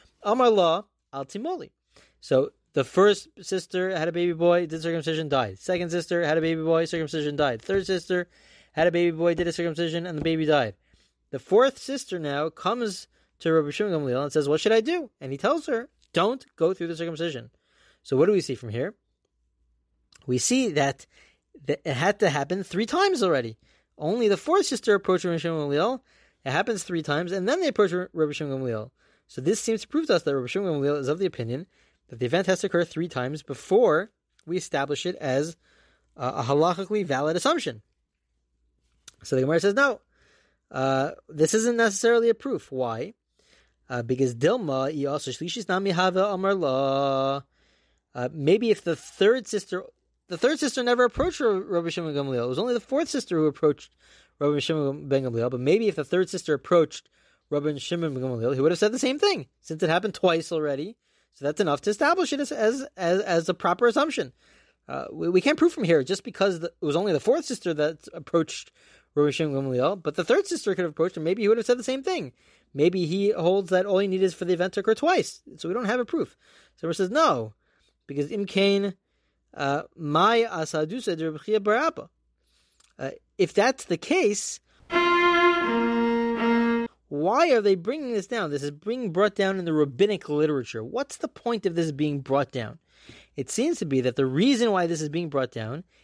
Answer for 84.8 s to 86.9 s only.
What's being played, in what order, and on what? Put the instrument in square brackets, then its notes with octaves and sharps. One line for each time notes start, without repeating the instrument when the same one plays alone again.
[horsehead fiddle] F4
A#3
A#3